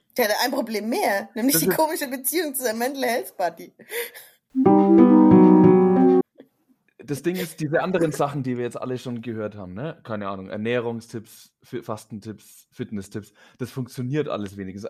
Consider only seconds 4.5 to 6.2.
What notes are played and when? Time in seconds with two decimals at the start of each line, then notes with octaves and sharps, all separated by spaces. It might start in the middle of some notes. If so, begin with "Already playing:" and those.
4.55 C4
4.65 G3 D#4
4.87 E4
4.98 B3
5.09 D#4
5.31 F#3
5.64 F#3
5.96 C4 F#4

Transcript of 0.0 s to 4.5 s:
Der hat ein Problem mehr, nämlich die komische Beziehung zu seinem Mental Health Buddy.